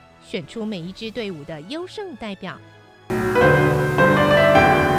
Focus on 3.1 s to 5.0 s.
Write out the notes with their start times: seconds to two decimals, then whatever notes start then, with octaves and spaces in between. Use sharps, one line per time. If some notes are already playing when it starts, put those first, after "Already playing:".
Already playing: B1 A2 F#3
3.35 B4
3.41 E1 D2 D3 F#3 C5
3.98 G1 G2 D3 C5
4.17 D5
4.31 D5
4.37 E5
4.55 F#1 E2 D3 F#3 G5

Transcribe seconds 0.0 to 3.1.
选出每一支队伍的优胜代表。